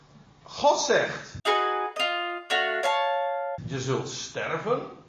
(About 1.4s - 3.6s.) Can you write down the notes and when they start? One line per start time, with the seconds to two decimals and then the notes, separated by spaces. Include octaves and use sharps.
1.45 D#4 F#4 G#4 B4
1.96 F4 D#5
2.50 A3 D4 F#4 F5
2.83 C#5 F5 A5